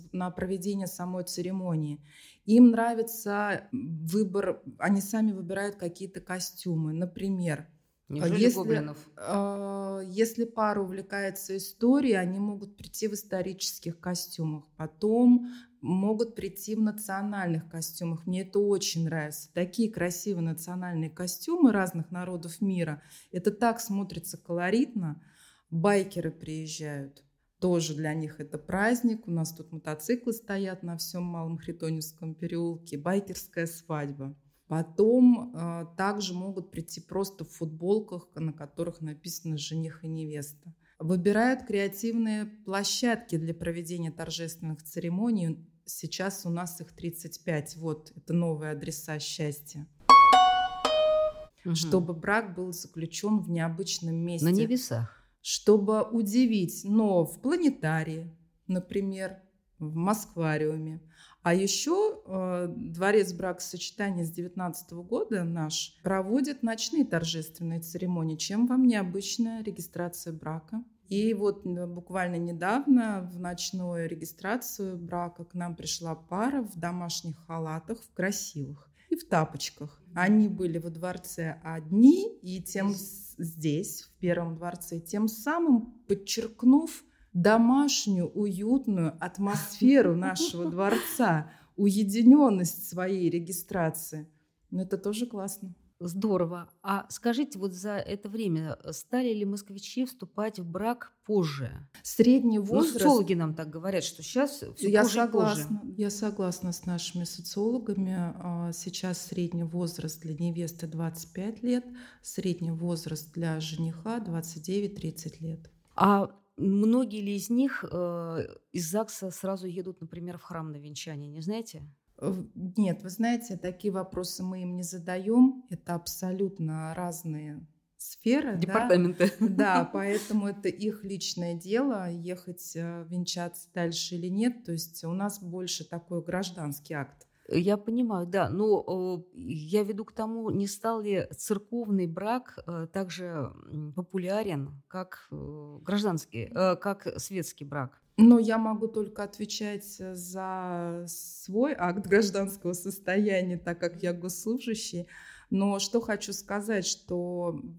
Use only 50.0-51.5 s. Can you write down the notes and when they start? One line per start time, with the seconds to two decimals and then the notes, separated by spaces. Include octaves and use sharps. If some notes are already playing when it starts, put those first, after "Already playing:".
50.09 C#6
50.33 F#5
50.85 D#5